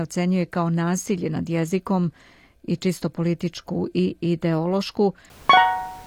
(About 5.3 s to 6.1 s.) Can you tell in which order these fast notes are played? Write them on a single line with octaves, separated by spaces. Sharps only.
C#6 F#5 A#5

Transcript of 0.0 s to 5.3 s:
ocenjuje kao nasilje nad jezikom i čisto političku i ideološku,